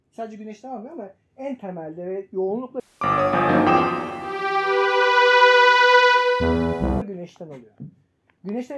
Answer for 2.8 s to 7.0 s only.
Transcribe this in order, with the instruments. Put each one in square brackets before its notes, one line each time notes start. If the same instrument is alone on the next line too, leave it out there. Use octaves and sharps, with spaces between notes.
[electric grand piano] G1 D6
C#5 D#6
G1 F3 G#5 G6
F3 F#3 A#3 C#4 D#4
E2 F4 G5 D6 D#6 E7
[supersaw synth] G4
B4
[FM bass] E2
C2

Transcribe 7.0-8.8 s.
güneşten alıyor. Güneşten